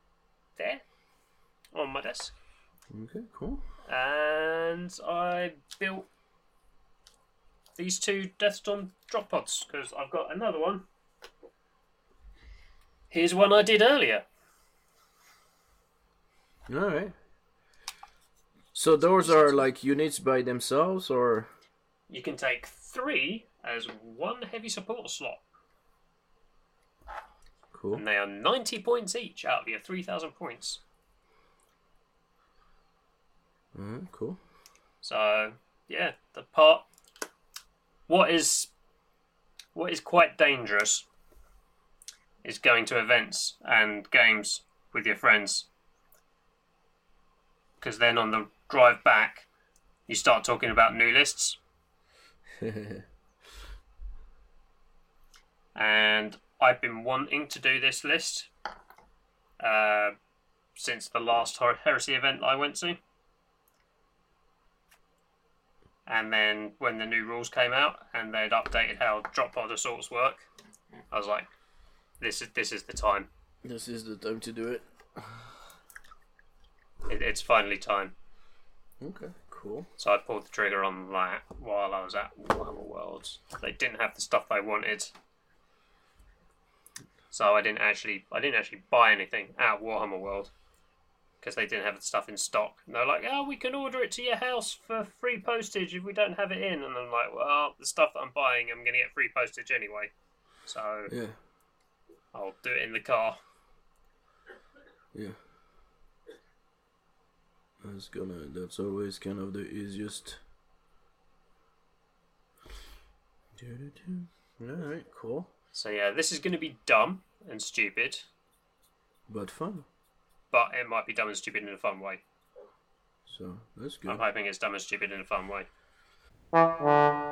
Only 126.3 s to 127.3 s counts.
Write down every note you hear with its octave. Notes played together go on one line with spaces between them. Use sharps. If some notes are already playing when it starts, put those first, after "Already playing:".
E3
D3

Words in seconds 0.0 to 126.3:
there on my desk. Okay, cool. And I built these two Deathstorm drop pods because I've got another one. Here's one I did earlier. All right. So those are like units by themselves, or You can take three as one heavy support slot, cool. and they are 90 points each out of your 3,000 points. Alright, cool. So yeah, the part. What is what is quite dangerous is going to events and games with your friends. Because then on the drive back, you start talking about new lists. and I've been wanting to do this list uh, since the last Heresy event I went to. And then when the new rules came out and they'd updated how drop pod assaults work, I was like, "This is this is the time. This is the time to do it." it it's finally time. Okay, cool. So I pulled the trigger on that while I was at Warhammer Worlds. They didn't have the stuff I wanted, so I didn't actually I didn't actually buy anything at Warhammer World because they didn't have the stuff in stock. And they're like, "Oh, we can order it to your house for free postage if we don't have it in." And I'm like, "Well, the stuff that I'm buying, I'm going to get free postage anyway, so Yeah, I'll do it in the car." yeah. That's gonna. That's always kind of the easiest. All right, cool, So yeah, this is going to be dumb and stupid, but fun. But it might be dumb and stupid in a fun way. So that's good. I'm hoping it's dumb and stupid in a fun way.